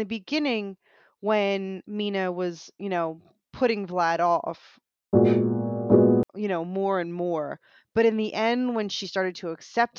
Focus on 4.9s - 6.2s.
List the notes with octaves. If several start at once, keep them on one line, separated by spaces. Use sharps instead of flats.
A#2 G#3 B3 F#4
A#2 G#3 B3 F#4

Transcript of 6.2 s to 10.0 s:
you know, more and more, but in the end, when she started to accept